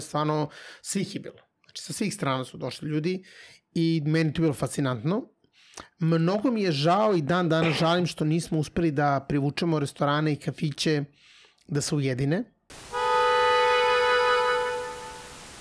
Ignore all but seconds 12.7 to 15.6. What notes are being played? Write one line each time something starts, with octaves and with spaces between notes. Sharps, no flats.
G#4 A4 B4